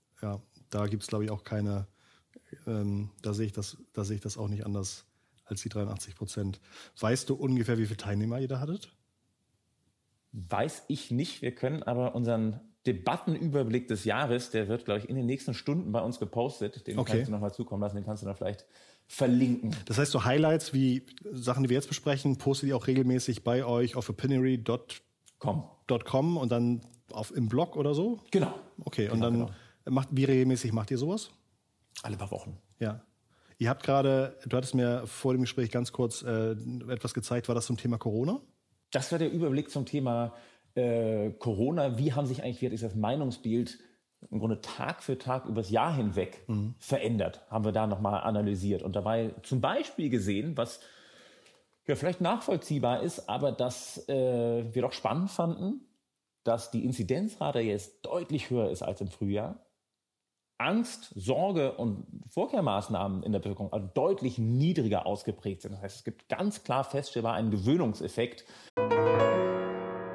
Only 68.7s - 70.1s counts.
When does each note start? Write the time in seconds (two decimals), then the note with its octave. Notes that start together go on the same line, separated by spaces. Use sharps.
68.77 A1 B4
68.91 A#4
68.96 A2
69.06 B4
69.14 A1
69.19 C#5
69.33 F#3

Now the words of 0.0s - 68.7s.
ja, da gibt's glaube ich auch keine. Ähm, da sehe ich das, da sehe ich das auch nicht anders als die 83 Prozent. Weißt du ungefähr, wie viele Teilnehmer ihr da hattet? Weiß ich nicht. Wir können aber unseren Debattenüberblick des Jahres, der wird, glaube ich, in den nächsten Stunden bei uns gepostet. Den okay. kannst du nochmal zukommen lassen, den kannst du dann vielleicht verlinken. Das heißt, so Highlights wie Sachen, die wir jetzt besprechen, postet ihr auch regelmäßig bei euch auf opinory.com und dann auf, im Blog oder so? Genau. Okay, und genau, dann genau. macht, wie regelmäßig macht ihr sowas? Alle paar Wochen. Ja. Ihr habt gerade, du hattest mir vor dem Gespräch ganz kurz äh, etwas gezeigt, war das zum Thema Corona? Das war der Überblick zum Thema äh, Corona. Wie haben sich eigentlich, wie hat sich das Meinungsbild im Grunde Tag für Tag übers Jahr hinweg mhm. verändert? Haben wir da nochmal analysiert und dabei zum Beispiel gesehen, was ja vielleicht nachvollziehbar ist, aber dass äh, wir doch spannend fanden, dass die Inzidenzrate jetzt deutlich höher ist als im Frühjahr. Angst, Sorge und Vorkehrmaßnahmen in der Bevölkerung also deutlich niedriger ausgeprägt sind. Das heißt, es gibt ganz klar feststellbar einen Gewöhnungseffekt